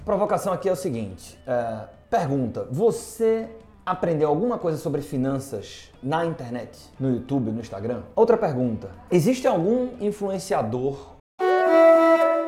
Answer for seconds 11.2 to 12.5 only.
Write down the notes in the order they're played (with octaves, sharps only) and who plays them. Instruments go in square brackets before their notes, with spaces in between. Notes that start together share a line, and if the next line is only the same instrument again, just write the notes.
[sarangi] F#4 [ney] A4
[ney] D5
E5
[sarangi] E4
E4
[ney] C#5
D5